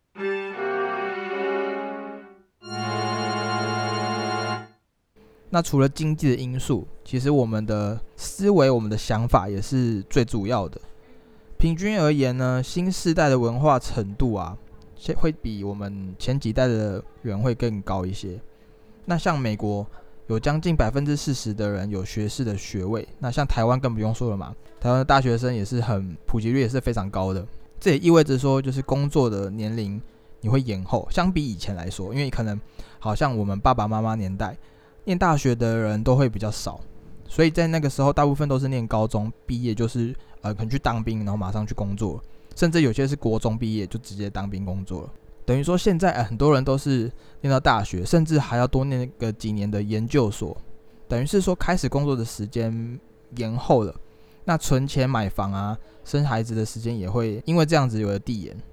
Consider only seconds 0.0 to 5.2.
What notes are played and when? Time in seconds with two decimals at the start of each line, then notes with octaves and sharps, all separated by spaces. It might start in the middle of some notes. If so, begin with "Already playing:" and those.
0.17 G3 A5
0.53 C3 G3 A#3 F#4 G4
1.30 G#3 C#4
2.63 A2 G#3 F4 F#4 F6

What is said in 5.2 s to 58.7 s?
那除了经济的因素，其实我们的思维、我们的想法也是最主要的。平均而言呢，新时代的文化程度啊，会比我们前几代的人会更高一些。那像美国。有将近百分之四十的人有学士的学位，那像台湾更不用说了嘛。台湾的大学生也是很普及率也是非常高的，这也意味着说，就是工作的年龄你会延后，相比以前来说，因为可能好像我们爸爸妈妈年代念大学的人都会比较少，所以在那个时候大部分都是念高中毕业，就是呃可能去当兵，然后马上去工作，甚至有些是国中毕业就直接当兵工作了。等于说，现在很多人都是念到大学，甚至还要多念个几年的研究所，等于是说开始工作的时间延后了。那存钱买房啊、生孩子的时间也会因为这样子有了递延。